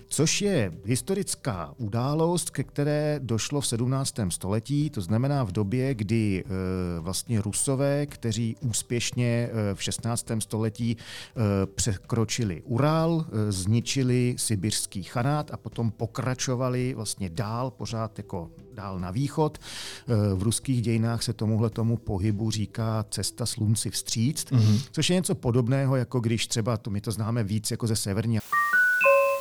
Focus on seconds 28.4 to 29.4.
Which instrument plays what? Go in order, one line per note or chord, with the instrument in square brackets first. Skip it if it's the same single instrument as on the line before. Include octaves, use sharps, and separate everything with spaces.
[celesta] D6 A#6
F#6
C#5 C6 D#7 E7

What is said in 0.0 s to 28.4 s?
Což je historická událost, ke které došlo v 17. století, to znamená v době, kdy e, vlastně Rusové, kteří úspěšně e, v 16. století e, překročili Ural, zničili sibirský chanát a potom pokračovali vlastně dál, pořád jako dál na východ. V ruských dějinách se tomuhle tomu pohybu říká cesta slunci vstříc, mm-hmm. což je něco podobného, jako když třeba, to my to známe víc jako ze Severní